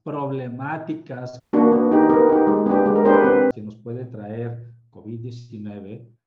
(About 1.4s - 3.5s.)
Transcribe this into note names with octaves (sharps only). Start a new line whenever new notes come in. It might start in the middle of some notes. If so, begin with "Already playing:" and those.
A#3 D4 F#4
B3
D#4 G4
B3 A#4
D#4 G4
G#3
B3 D4 G4
G#3
A#4
B3 D4 G4 C5
B4
C4 B4